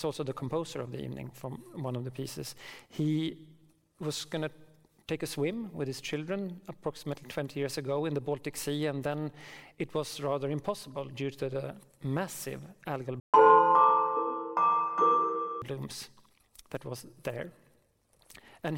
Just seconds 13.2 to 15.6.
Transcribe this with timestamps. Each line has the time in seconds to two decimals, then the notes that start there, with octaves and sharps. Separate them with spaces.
13.34 E4 A4 C5 A5 C6
13.75 A#5 D6
14.17 E4 A#4
14.57 A#5 D6
14.98 E4 G4 A#4 A#5 D6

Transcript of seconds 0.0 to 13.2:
also the composer of the evening from one of the pieces. He was going to take a swim with his children approximately 20 years ago in the Baltic Sea, and then it was rather impossible due to the massive algal